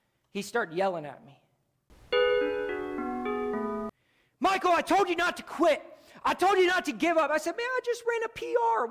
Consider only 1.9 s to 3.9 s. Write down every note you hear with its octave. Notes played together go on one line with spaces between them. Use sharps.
G#4 B4
D4
F#4
B3
G#4
A3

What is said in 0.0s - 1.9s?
He started yelling at me